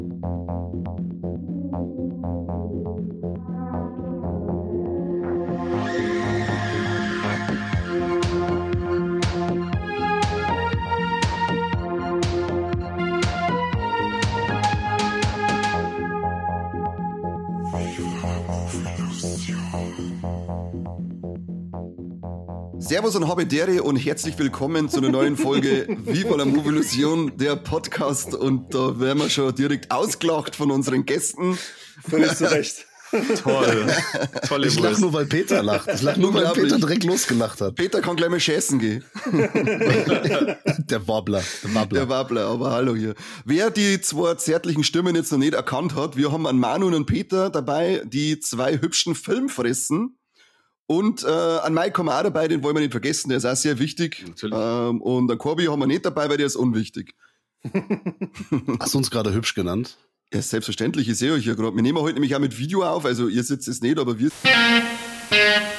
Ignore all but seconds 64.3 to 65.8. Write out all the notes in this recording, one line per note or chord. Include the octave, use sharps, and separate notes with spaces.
C4
A#3
G#3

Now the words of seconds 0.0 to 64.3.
you Servus und Habedere und herzlich willkommen zu einer neuen Folge Viva la Mobilusion, der Podcast. Und da werden wir schon direkt ausgelacht von unseren Gästen. Völlig zu Recht. Toll. Tolle Ich lach nur, weil Peter lacht. Ich lach nur, weil. Peter direkt losgelacht hat. Peter kann gleich mal schießen gehen. Der Wobbler. Der Wobbler. Der Wabbler, aber hallo hier. Wer die zwei zärtlichen Stimmen jetzt noch nicht erkannt hat, wir haben einen Manu und einen Peter dabei, die zwei hübschen Filmfressen. Und äh, an Mike haben wir auch dabei, den wollen wir nicht vergessen, der ist auch sehr wichtig. Natürlich. Ähm, und an Corby haben wir nicht dabei, weil der ist unwichtig. Hast du uns gerade hübsch genannt? Ja, selbstverständlich, ich sehe euch ja gerade. Wir nehmen heute nämlich auch mit Video auf, also ihr sitzt es nicht, aber wir